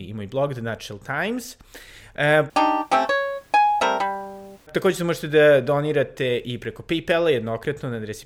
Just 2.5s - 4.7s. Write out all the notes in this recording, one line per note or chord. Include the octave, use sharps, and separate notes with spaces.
D4 D#4 G4
A3 C4 C#4 G4
C#5
G#5
G3 A3 C4 A#4
G3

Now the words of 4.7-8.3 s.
takođe se možete da donirate i preko Paypala jednokratno na adresi